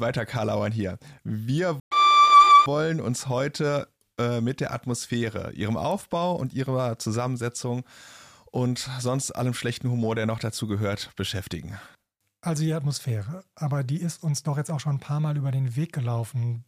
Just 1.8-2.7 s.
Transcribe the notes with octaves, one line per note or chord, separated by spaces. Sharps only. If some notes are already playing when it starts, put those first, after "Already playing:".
D6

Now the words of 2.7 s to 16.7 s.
wollen uns heute äh, mit der Atmosphäre, ihrem Aufbau und ihrer Zusammensetzung und sonst allem schlechten Humor, der noch dazu gehört, beschäftigen. Also die Atmosphäre, aber die ist uns doch jetzt auch schon ein paar Mal über den Weg gelaufen.